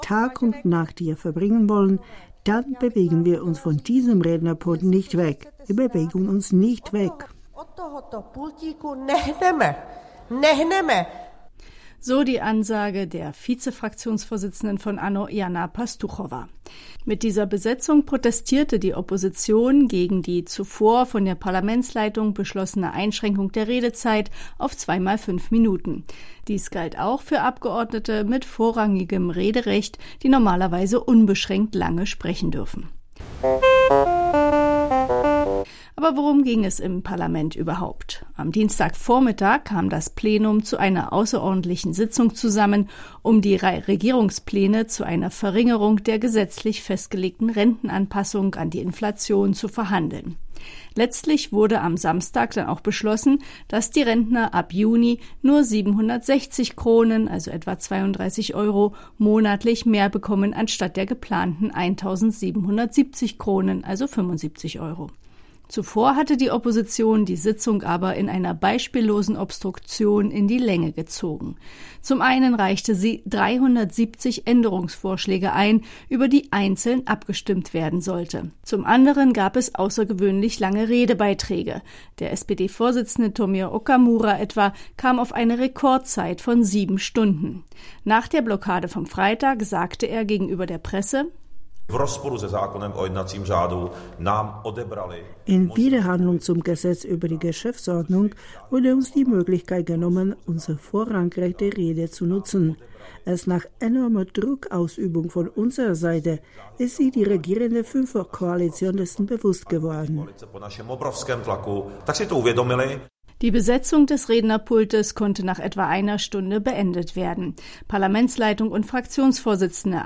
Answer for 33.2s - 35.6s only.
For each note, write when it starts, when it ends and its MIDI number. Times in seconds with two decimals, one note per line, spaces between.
33.43 33.55 48
33.62 33.85 72
33.90 34.03 49
34.05 34.33 65
34.33 34.49 62
34.51 34.85 62
34.91 35.03 60
35.09 35.21 47
35.23 35.43 62
35.45 35.62 43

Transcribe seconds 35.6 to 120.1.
Aber worum ging es im Parlament überhaupt? Am Dienstagvormittag kam das Plenum zu einer außerordentlichen Sitzung zusammen, um die Regierungspläne zu einer Verringerung der gesetzlich festgelegten Rentenanpassung an die Inflation zu verhandeln. Letztlich wurde am Samstag dann auch beschlossen, dass die Rentner ab Juni nur 760 Kronen, also etwa 32 Euro, monatlich mehr bekommen anstatt der geplanten 1770 Kronen, also 75 Euro. Zuvor hatte die Opposition die Sitzung aber in einer beispiellosen Obstruktion in die Länge gezogen. Zum einen reichte sie 370 Änderungsvorschläge ein, über die einzeln abgestimmt werden sollte. Zum anderen gab es außergewöhnlich lange Redebeiträge. Der SPD-Vorsitzende Tomio Okamura etwa kam auf eine Rekordzeit von sieben Stunden. Nach der Blockade vom Freitag sagte er gegenüber der Presse, in Widerhandlung zum Gesetz über die Geschäftsordnung wurde uns die Möglichkeit genommen, unsere vorrangrechte Rede zu nutzen. Erst nach enormer Druckausübung von unserer Seite ist sie die regierende Fünferkoalition dessen bewusst geworden. Die Besetzung des Rednerpultes konnte nach etwa einer Stunde beendet werden. Parlamentsleitung und Fraktionsvorsitzende